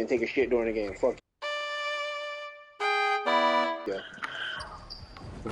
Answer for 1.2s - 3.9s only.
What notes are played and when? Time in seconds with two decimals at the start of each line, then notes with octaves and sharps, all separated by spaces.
1.42 D5
2.80 G#4 G5
3.26 B3 E4 D5